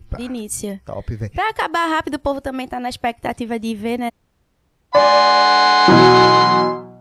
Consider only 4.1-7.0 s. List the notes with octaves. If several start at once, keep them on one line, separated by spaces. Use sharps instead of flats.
D5 F#5 G#5 C6
B2 E3 F#3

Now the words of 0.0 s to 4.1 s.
De início. Top, velho. Pra acabar rápido, o povo também tá na expectativa de ver, né?